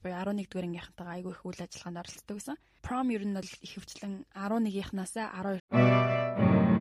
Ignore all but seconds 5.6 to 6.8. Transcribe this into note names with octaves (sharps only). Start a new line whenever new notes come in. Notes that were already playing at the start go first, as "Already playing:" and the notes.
B2 G3 D5 E5
F#2 A2 C3 D#3 F#3 G3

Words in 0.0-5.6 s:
буюу 11 дугаар ангийнхантайгаа айгүй их үйл ажиллагаанд оролцдог гэсэн. Prom ер нь бол их хвчлэн 11-ийнхнаасаа